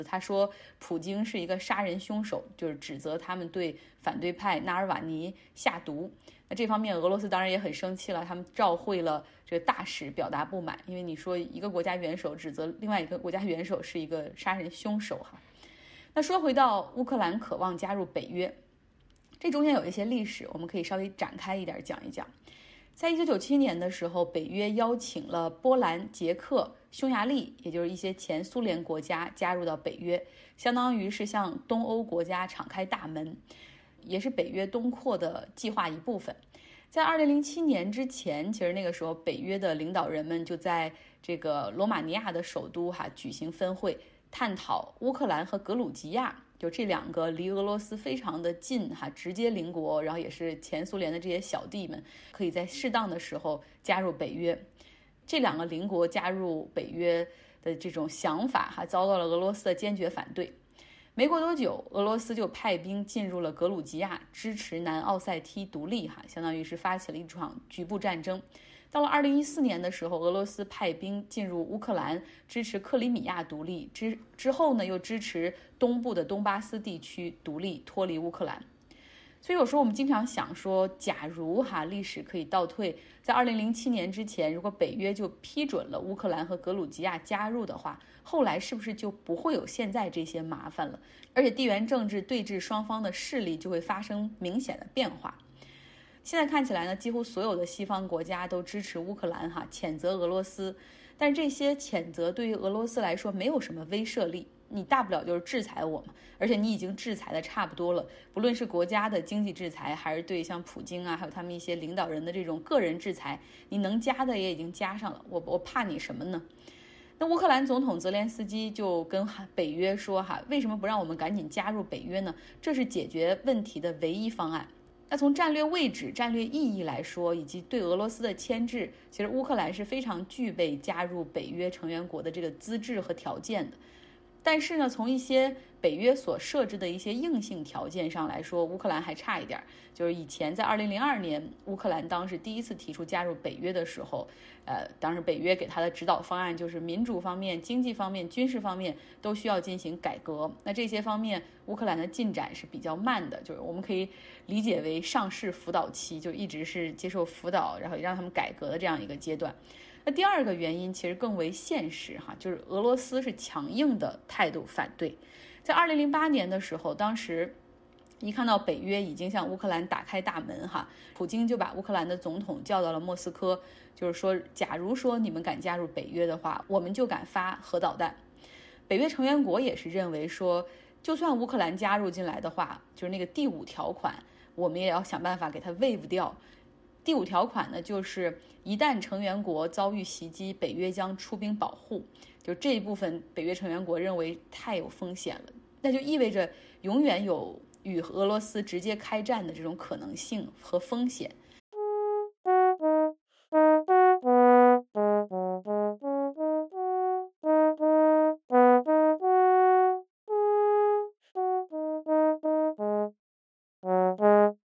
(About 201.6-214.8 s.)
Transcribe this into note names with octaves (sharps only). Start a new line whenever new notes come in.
G#4
F#4
D#4
D#4
F#4
B3
G#3
F#3
G#3
C#4
D#4
F#4
D#4
D#4
B3
D#4
F#4
G#4
F#4
D#4
D#4
D#4
G#3
F#3
G#3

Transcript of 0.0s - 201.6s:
他说，普京是一个杀人凶手，就是指责他们对反对派纳尔瓦尼下毒。那这方面，俄罗斯当然也很生气了，他们召会了这个大使表达不满，因为你说一个国家元首指责另外一个国家元首是一个杀人凶手哈。那说回到乌克兰渴望加入北约，这中间有一些历史，我们可以稍微展开一点讲一讲。在一九九七年的时候，北约邀请了波兰、捷克、匈牙利，也就是一些前苏联国家加入到北约，相当于是向东欧国家敞开大门，也是北约东扩的计划一部分。在二零零七年之前，其实那个时候北约的领导人们就在这个罗马尼亚的首都哈举行分会，探讨乌克兰和格鲁吉亚。就这两个离俄罗斯非常的近哈，直接邻国，然后也是前苏联的这些小弟们，可以在适当的时候加入北约。这两个邻国加入北约的这种想法哈，遭到了俄罗斯的坚决反对。没过多久，俄罗斯就派兵进入了格鲁吉亚，支持南奥塞梯独立哈，相当于是发起了一场局部战争。到了二零一四年的时候，俄罗斯派兵进入乌克兰，支持克里米亚独立。之之后呢，又支持东部的东巴斯地区独立，脱离乌克兰。所以有时候我们经常想说，假如哈历史可以倒退，在二零零七年之前，如果北约就批准了乌克兰和格鲁吉亚加入的话，后来是不是就不会有现在这些麻烦了？而且地缘政治对峙双方的势力就会发生明显的变化。现在看起来呢，几乎所有的西方国家都支持乌克兰，哈，谴责俄罗斯。但这些谴责对于俄罗斯来说没有什么威慑力，你大不了就是制裁我嘛。而且你已经制裁的差不多了，不论是国家的经济制裁，还是对像普京啊，还有他们一些领导人的这种个人制裁，你能加的也已经加上了。我我怕你什么呢？那乌克兰总统泽连斯基就跟北约说，哈，为什么不让我们赶紧加入北约呢？这是解决问题的唯一方案。那从战略位置、战略意义来说，以及对俄罗斯的牵制，其实乌克兰是非常具备加入北约成员国的这个资质和条件的。但是呢，从一些北约所设置的一些硬性条件上来说，乌克兰还差一点。就是以前在二零零二年，乌克兰当时第一次提出加入北约的时候，呃，当时北约给他的指导方案就是民主方面、经济方面、军事方面都需要进行改革。那这些方面，乌克兰的进展是比较慢的，就是我们可以理解为上市辅导期，就一直是接受辅导，然后让他们改革的这样一个阶段。那第二个原因其实更为现实哈，就是俄罗斯是强硬的态度反对。在二零零八年的时候，当时一看到北约已经向乌克兰打开大门哈，普京就把乌克兰的总统叫到了莫斯科，就是说，假如说你们敢加入北约的话，我们就敢发核导弹。北约成员国也是认为说，就算乌克兰加入进来的话，就是那个第五条款，我们也要想办法给它 waive 掉。第五条款呢，就是一旦成员国遭遇袭击，北约将出兵保护。就这一部分，北约成员国认为太有风险了，那就意味着永远有与俄罗斯直接开战的这种可能性和风险。